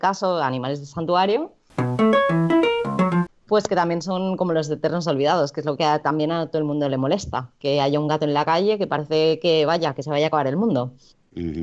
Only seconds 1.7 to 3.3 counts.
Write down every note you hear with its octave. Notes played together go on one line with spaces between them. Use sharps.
B2
A3
C#5
E3
E4
A#4
C#2
F#3
F3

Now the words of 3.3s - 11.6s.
pues que también son como los eternos olvidados, que es lo que a- también a todo el mundo le molesta, que haya un gato en la calle que parece que vaya, que se vaya a acabar el mundo.